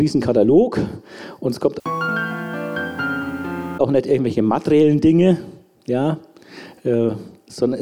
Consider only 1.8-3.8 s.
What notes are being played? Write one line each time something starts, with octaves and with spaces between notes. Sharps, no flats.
E3 C#6
F6
A3
G6
F4
D4
F2 G6
C#3 F6
F2
F3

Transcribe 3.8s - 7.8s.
auch nicht irgendwelche materiellen Dinge, ja, äh, sondern